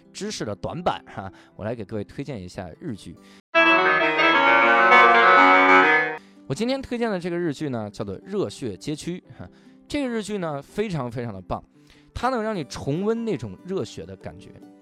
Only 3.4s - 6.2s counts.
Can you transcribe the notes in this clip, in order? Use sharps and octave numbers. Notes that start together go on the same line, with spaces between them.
E2 E4
E4
F#3
F#4
D#3 D#4
D#3 E4
E2 D#4
E4
E2 C#4
A#2
A#2
F#3
A#2 B3
A#3
A#2
A#3
F#3 B3
F#2
F#2
F#2
D#3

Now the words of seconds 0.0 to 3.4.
知识的短板哈，我来给各位推荐一下日剧。